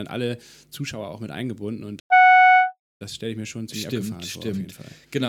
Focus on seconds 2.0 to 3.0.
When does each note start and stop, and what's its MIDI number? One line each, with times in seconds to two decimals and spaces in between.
2.12 2.64 78